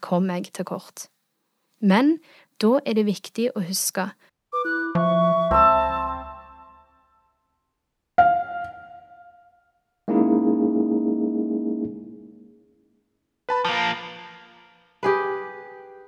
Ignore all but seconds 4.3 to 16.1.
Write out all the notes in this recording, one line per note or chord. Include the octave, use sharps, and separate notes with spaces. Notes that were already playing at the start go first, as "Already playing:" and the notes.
B4 D6
E4 F#6
F3 E5 C#6
C#2 C4 A5 E6
F5
G#3 A#3 C#4 D#4 E4 G#4
B4 A5 B5
F3 A#3 A5
G4 G#4 B4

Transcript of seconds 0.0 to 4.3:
kom jeg til kort. Men da er det viktig å huske